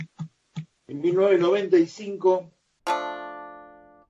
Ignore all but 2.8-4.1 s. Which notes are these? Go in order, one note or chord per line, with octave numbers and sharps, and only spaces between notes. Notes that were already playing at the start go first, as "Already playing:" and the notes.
F3 A3 D4